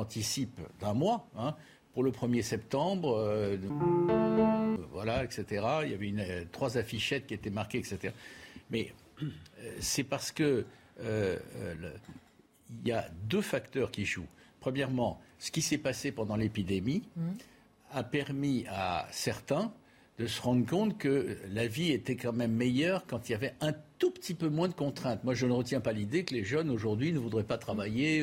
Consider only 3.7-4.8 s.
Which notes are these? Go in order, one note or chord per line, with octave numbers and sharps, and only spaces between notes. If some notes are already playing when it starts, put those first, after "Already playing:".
Already playing: D3
F3
A3
A3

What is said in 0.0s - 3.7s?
anticipe d'un mois. Hein, pour le 1er septembre, euh,